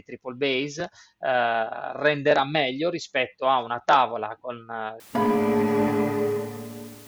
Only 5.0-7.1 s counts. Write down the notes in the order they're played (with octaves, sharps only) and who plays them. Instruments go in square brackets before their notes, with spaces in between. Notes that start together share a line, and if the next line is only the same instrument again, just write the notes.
[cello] A2 D3 [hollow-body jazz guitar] A#3 B5 [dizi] G#4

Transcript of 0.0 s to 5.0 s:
triple base eh, renderà meglio rispetto a una tavola con eh,